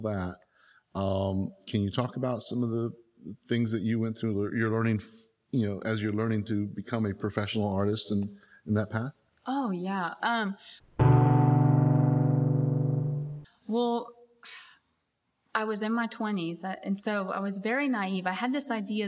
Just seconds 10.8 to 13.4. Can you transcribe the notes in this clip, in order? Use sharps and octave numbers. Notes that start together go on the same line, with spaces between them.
B2 D3